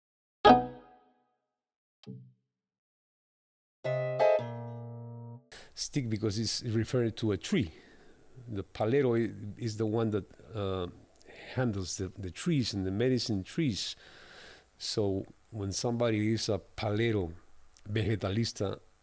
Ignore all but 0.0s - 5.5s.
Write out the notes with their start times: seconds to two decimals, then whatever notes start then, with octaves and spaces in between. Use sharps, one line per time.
0.45 B3 D#4 G#4
3.84 C3 D#5 E5
4.19 G#4 A4 C5 D#5 E5 G#5
4.39 A#2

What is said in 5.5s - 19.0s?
stick because it's referring to a tree. The palero is the one that uh, handles the, the trees and the medicine trees. So when somebody is a palero, vegetalista,